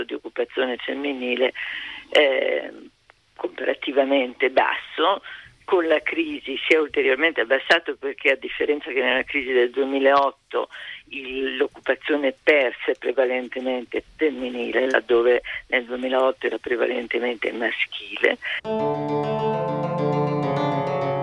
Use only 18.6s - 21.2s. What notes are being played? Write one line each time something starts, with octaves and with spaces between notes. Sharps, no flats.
A3
D3
D3
D3
A3
A3
F3
D3
F3
D3
D3
D3
C#3
D4
C#3
F#3
C#3